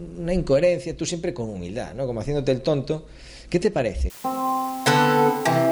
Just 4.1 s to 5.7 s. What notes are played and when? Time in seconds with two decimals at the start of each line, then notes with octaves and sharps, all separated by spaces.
4.24 C4
4.86 D3 B3 A4
5.45 C3 E3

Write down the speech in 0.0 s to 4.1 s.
una incoherencia, tú siempre con humildad, ¿no? Como haciéndote el tonto. ¿Qué te parece?